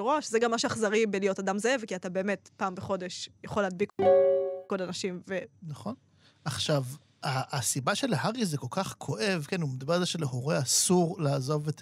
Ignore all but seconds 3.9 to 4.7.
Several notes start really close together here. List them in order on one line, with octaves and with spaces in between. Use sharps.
G4 F#5 C#5